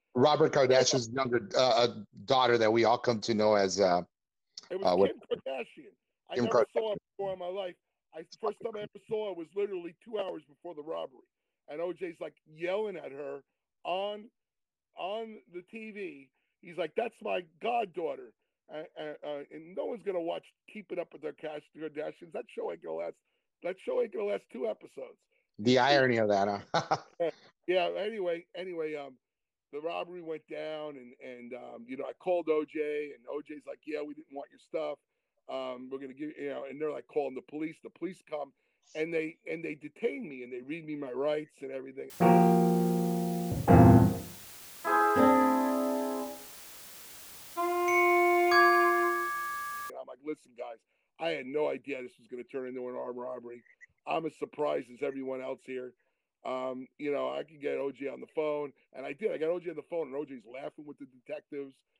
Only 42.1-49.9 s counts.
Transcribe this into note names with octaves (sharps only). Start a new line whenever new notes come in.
F3 A#3 F#4 G4 A#4
E2 G2 A#2 A#3 C4
E4 G#4 C5
C4 D4
F4
C#7
D6 G#6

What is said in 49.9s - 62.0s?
And I'm like, listen, guys, I had no idea this was to turn into an armed robbery. I'm as surprised as everyone else here. Um, you know, I could get OJ on the phone, and I did. I got OJ on the phone, and OJ's laughing with the detectives